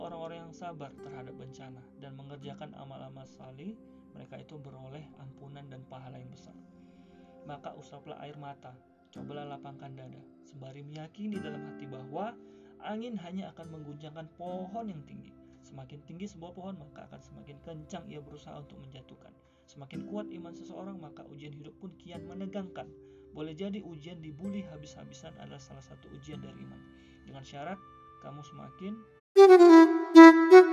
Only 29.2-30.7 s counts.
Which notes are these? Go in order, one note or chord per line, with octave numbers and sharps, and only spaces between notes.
G4
F#4
F4
E4
E4
F#4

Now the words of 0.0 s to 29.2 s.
orang-orang yang sabar terhadap bencana dan mengerjakan amal-amal salih mereka itu beroleh ampunan dan pahala yang besar. Maka usaplah air mata, cobalah lapangkan dada, sembari meyakini dalam hati bahwa angin hanya akan mengguncangkan pohon yang tinggi, Semakin tinggi sebuah pohon, maka akan semakin kencang ia berusaha untuk menjatuhkan. Semakin kuat iman seseorang, maka ujian hidup pun kian menegangkan. Boleh jadi ujian dibully habis-habisan adalah salah satu ujian dari iman. Dengan syarat kamu semakin